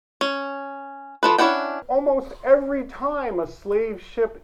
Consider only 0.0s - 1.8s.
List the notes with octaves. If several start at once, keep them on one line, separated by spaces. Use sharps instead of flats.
C#4
F3 A4 B4
C#4 D4 E4 F#5 G5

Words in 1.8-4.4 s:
almost every time a slave ship